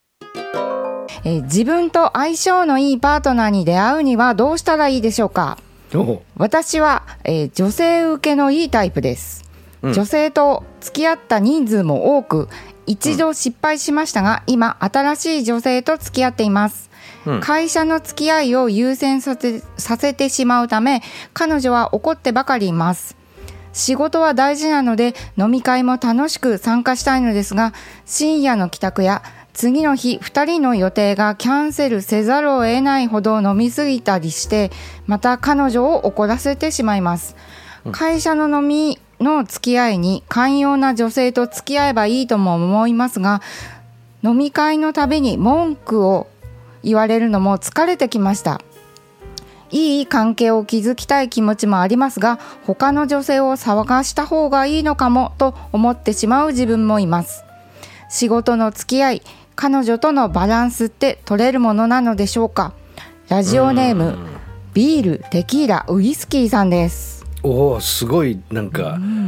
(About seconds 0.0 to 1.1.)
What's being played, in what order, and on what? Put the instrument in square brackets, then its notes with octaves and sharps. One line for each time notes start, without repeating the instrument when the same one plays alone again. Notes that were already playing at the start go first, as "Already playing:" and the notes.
[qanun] G#4
G4 F5 G5
[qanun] G#3 C4 D#5 [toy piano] B4 D5 B5
[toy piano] C#6
A5